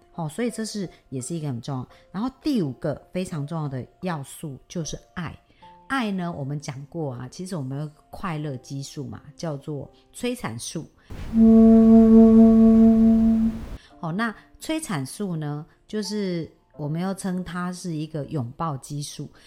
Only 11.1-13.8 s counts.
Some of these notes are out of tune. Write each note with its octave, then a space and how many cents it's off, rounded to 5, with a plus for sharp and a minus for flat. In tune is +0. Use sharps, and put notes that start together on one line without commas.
A3 +35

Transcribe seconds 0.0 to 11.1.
哦，所以这是也是一个很重要。然后第五个非常重要的要素就是爱。爱呢，我们讲过啊，其实我们有快乐激素嘛，叫做催产素。